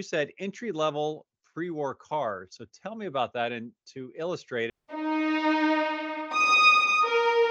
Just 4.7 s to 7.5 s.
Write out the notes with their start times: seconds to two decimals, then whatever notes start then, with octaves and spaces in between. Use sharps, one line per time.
4.93 D#4
6.33 D#6
7.04 A#4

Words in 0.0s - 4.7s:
said entry level pre-war car. So tell me about that. And to illustrate